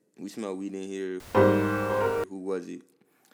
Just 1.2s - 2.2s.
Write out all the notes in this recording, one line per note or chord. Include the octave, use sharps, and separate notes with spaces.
G#2 G3 A#3 C5
C5
A#4